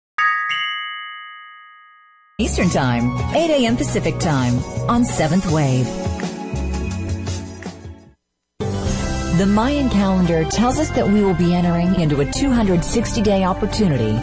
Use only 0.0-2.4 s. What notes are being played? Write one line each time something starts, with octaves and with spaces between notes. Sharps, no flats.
D#6 G#6 A#6 B6 C#7 F7
C7 C#7 F7 F#7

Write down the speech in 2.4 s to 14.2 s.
Eastern Time, 8 a.m. Pacific Time on 7th Wave. The Mayan calendar tells us that we will be entering into a 260 day opportunity